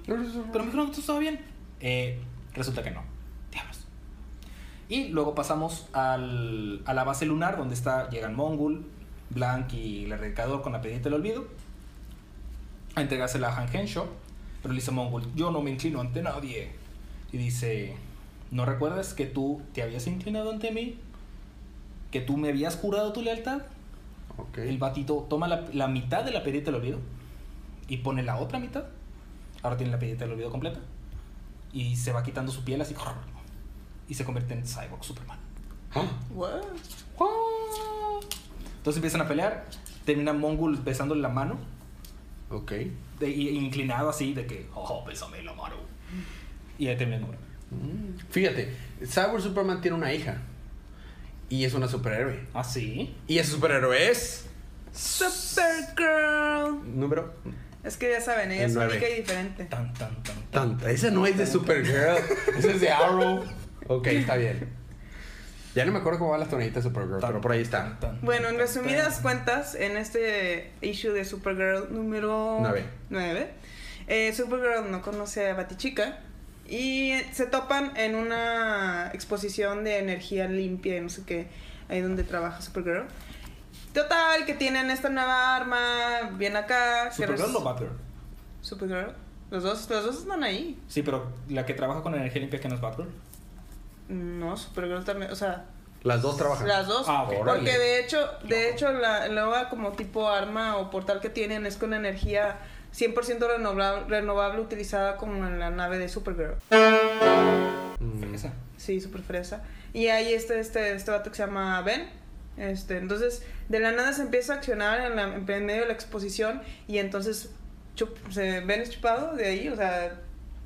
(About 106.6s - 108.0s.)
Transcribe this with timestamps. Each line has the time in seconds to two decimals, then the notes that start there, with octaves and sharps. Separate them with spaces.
106.72 A3
107.20 F#2 C#3 F#3 A3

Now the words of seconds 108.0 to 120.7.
Mm. Fresa. Sí, super fresa. Y ahí está este, este vato que se llama Ben. Este, entonces, de la nada se empieza a accionar en, la, en medio de la exposición y entonces chup- se Ben es chupado de ahí, o sea,